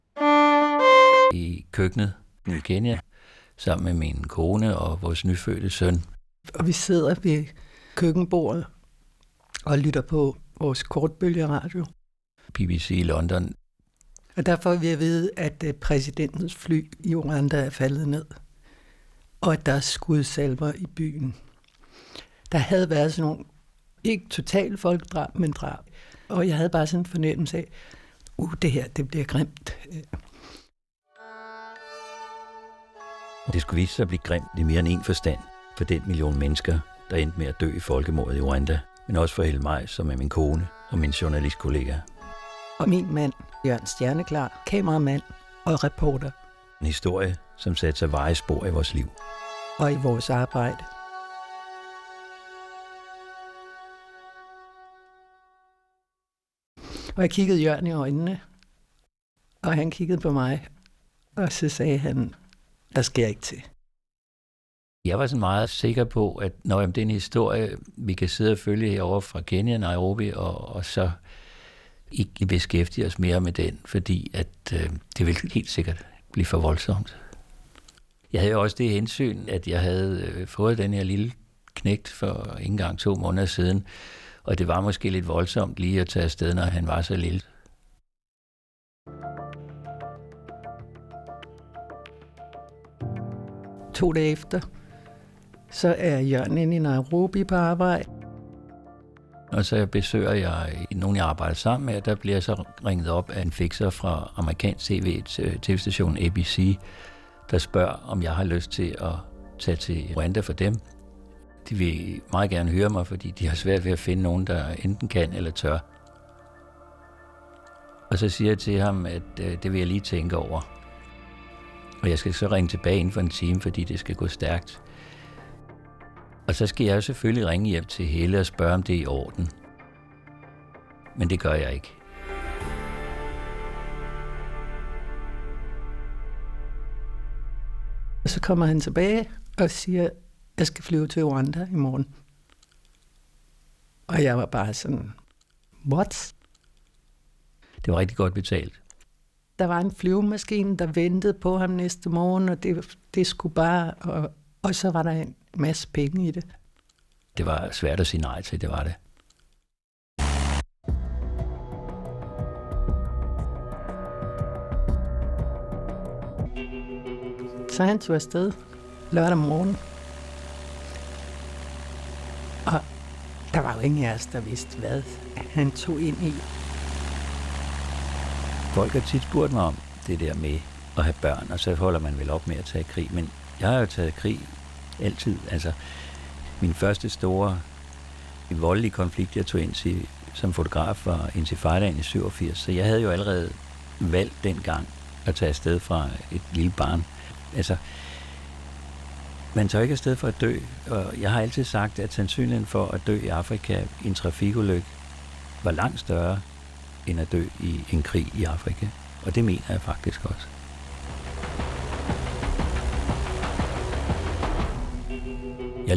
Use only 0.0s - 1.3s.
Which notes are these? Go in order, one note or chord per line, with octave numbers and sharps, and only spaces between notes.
D4
C5